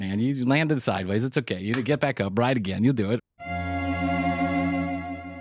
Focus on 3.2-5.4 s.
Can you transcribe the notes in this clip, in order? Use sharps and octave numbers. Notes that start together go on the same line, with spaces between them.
F2 C#4 F5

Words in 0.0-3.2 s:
man, you landed sideways, it's okay, you get back up, ride again, you'll do it,